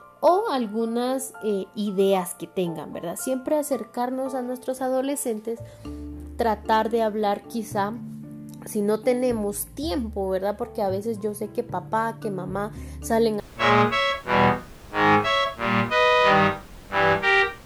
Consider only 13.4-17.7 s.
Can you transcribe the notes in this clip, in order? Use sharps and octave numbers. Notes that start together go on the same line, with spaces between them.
A#2 G#3 C#5 E5
C#5 E5
E2 B2 G3
G#2 D#3 G#3
C#5 E5
A#2 G3
B4 D#5
G2 D#3 G3
G2 E3 G3
G4 A#4